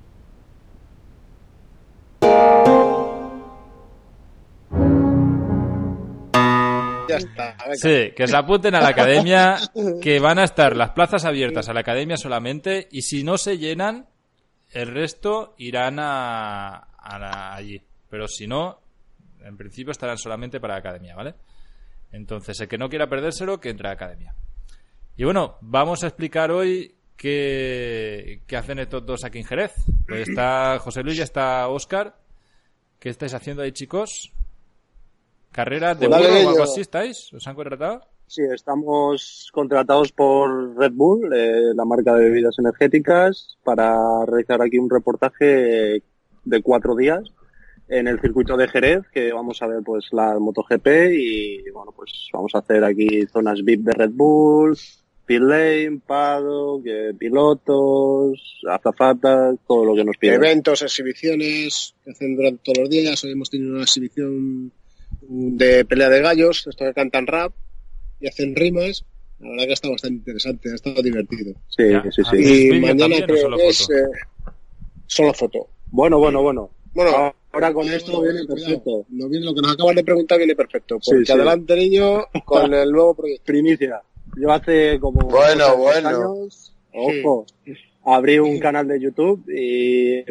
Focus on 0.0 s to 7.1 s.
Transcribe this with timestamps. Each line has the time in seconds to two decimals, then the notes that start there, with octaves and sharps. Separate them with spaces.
2.22 G#3 A#3 D5
2.65 C4 C5
4.72 E2 G2 D#3 C#4
5.07 B1 F#2 D#3
5.40 B1 F#2 G#3
6.34 B2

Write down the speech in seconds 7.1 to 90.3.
ya está. Sí, que se apunten a la academia, que van a estar las plazas abiertas a la academia solamente, y si no se llenan, el resto irán a, allí. Pero si no, en principio estarán solamente para la academia, ¿vale? Entonces, el que no quiera perdérselo, que entre a la academia. Y bueno, vamos a explicar hoy qué, qué hacen estos dos aquí en Jerez. Pues está José Luis y está Oscar. ¿Qué estáis haciendo ahí, chicos? ¿Carrera de pues o algo así estáis? ¿Os han contratado? Sí, estamos contratados por Red Bull, eh, la marca de bebidas energéticas, para realizar aquí un reportaje de cuatro días en el circuito de Jerez, que vamos a ver pues la MotoGP y bueno, pues vamos a hacer aquí zonas VIP de Red Bull, lane, paddock, pilotos, azafatas, todo lo que nos piden. Eventos, exhibiciones que hacen durante todos los días. Hoy hemos tenido una exhibición de pelea de gallos, estos que cantan rap y hacen rimas. La verdad que está bastante interesante, ha estado divertido. Sí, sí, sí. Y mañana creo que es eh, solo foto. Bueno, bueno, bueno. Bueno, ahora con esto viene perfecto. No viene, lo que nos acaban de preguntar viene perfecto. Porque adelante, niño, con el nuevo proyecto. Primicia. Yo hace como bueno, bueno. años, ojo, abrí un canal de YouTube y,